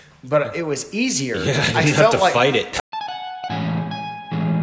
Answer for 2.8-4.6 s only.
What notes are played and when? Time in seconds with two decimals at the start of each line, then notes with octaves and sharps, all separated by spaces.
2.93 A5
3.01 G#5
3.08 F#5
3.44 F#5
3.50 A2 E3 G#3 C#4 G#5
3.91 G#5
4.32 A2 E3 G#3 C#4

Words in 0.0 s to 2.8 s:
but it was easier. Yeah, I didn't have felt to like fight it.